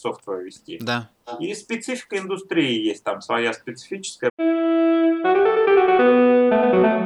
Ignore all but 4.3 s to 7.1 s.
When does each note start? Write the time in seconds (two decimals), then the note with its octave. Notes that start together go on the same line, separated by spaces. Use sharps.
4.39 E4
5.24 F#4
5.35 G4
5.45 A4
5.56 A4
5.67 G4
5.77 F#4
5.88 F#4
5.99 B3
6.51 A3
6.62 B3
6.72 F#3
6.83 A3